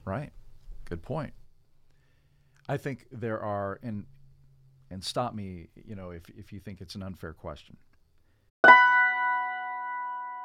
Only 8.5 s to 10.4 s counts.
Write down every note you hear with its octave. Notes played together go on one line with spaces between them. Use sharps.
F#5 B5